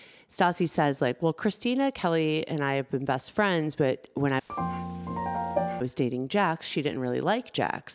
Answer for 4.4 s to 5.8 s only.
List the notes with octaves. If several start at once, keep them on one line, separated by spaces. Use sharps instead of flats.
D6
F2 F3 A#3 G5 C6
F2 F3 A#3 C6
A#5
G5
F5 A#5
F3 A#3 D5 G5